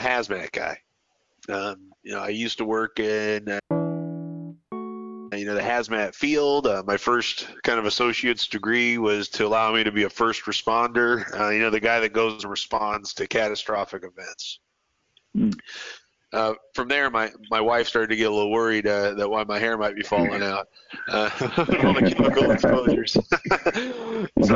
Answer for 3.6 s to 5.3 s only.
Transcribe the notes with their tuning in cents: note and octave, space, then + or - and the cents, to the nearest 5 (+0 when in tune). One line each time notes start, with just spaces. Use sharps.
E3 +0 D4 -35
A3 +0 F#4 +0 C#6 +5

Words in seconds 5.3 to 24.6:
you know the hazmat field. Uh, my first kind of associate's degree was to allow me to be a first responder. Uh, you know, the guy that goes and responds to catastrophic events. Mm. Uh, from there, my, my wife started to get a little worried uh, that why my hair might be falling out. Uh, all the chemical exposures. so